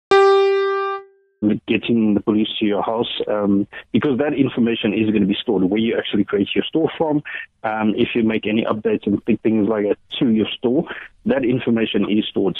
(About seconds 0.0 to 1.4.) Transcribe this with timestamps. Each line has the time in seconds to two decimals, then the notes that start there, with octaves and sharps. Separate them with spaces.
0.11 G4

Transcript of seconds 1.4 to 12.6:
getting the police to your house, um, because that information is going to be stored where you actually create your store from. Um, if you make any updates and things like that to your store, that information is stored.